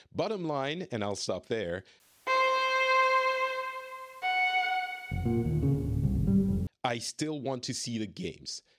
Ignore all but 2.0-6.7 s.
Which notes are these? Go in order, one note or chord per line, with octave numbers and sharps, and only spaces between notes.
C5
F#5
F1
A#2
D#2
C#3
D1
C2
G#1
G3
F1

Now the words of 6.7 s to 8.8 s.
I still want to see the games.